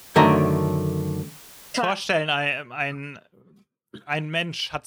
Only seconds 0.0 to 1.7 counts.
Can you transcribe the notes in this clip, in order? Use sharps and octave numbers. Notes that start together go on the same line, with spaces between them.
F#2 D3 D#3 A3 C#5 A#5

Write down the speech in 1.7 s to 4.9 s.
vorstellen? Ein, ein, ein, Mensch hat